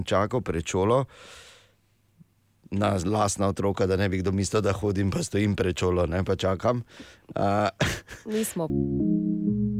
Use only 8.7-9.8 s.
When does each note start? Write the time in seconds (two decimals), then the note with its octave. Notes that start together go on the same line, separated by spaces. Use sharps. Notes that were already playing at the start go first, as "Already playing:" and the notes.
Already playing: D#2 C#3 G#3 C#4 F4
9.00 F3 G#3 D#4
9.47 C2 A#2 G#3